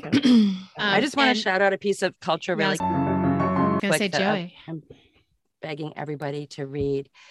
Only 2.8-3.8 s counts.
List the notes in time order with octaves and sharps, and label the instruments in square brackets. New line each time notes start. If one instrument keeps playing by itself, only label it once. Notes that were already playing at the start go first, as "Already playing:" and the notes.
Already playing: [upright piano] F#2 A5
C#3 E3
F#2
C#3 E3
F#2 C#6
C#3 E3 G#3 C6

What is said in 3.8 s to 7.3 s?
gonna quick say that I'm- Joey. I'm begging everybody to read,